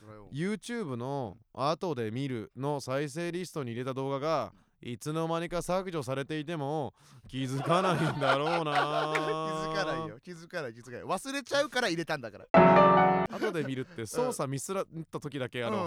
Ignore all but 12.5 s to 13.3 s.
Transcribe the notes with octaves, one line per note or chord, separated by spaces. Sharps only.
E2 C#3 F#3 E5
D5
F#5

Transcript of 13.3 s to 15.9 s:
後で見るって操作ミスらった時だけあのうん。